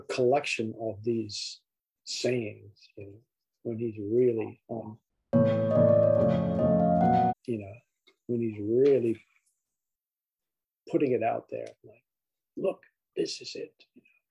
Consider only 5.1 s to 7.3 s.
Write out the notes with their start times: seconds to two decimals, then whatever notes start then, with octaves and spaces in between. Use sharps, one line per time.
5.33 A2 E3 A3 C#5
5.71 D#5
5.75 A2 E3 A3 D5
5.89 D5
6.03 C#5
6.17 F2 C#3 F3 A3 C#4
6.59 F2 C#3 F3 A3 C#4 D#5
6.80 F5
7.00 A#2 F#3 B3 F#5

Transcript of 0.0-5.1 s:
collection of these sayings, you know, when he's really um,